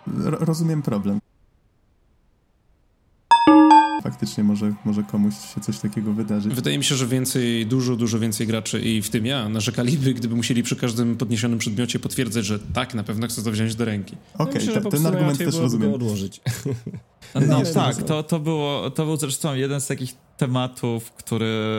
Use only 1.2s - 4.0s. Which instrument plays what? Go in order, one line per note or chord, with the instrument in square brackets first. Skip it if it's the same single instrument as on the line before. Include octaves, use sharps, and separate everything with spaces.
[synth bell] A#5
D#4
A5